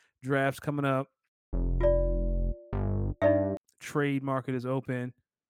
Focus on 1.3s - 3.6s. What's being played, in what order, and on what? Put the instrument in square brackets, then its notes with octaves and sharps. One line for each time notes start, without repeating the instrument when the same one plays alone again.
[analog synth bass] F1
[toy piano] F4 D5
[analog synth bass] G1
[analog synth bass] G2 [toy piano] D#4 D5 E5